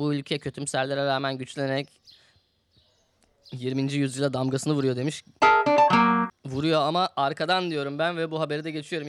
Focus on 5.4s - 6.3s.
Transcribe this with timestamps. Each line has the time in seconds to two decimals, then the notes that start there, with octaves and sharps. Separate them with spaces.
5.42 G#4 A#4 E5 A5
5.66 D4
5.78 A5
5.90 F#3 A#3